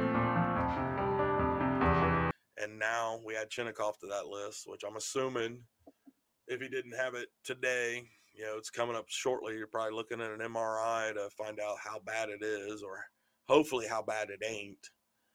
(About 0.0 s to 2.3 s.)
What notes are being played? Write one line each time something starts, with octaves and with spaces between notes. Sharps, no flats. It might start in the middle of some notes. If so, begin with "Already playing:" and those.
Already playing: A#2 F3 A3 C4
A#2
F3
F2
C3
G3
D4
F2
C3
E2
E3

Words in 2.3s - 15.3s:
and now we add Chinakhov to that list, which I'm assuming if he didn't have it today, you know, it's coming up shortly. You're probably looking at an MRI to find out how bad it is, or hopefully how bad it ain't.